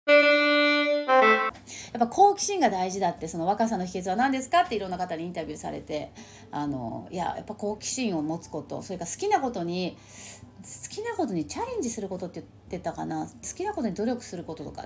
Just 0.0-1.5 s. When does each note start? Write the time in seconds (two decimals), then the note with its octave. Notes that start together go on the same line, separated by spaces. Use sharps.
0.08 D4
0.23 D4
1.08 C4
1.22 A3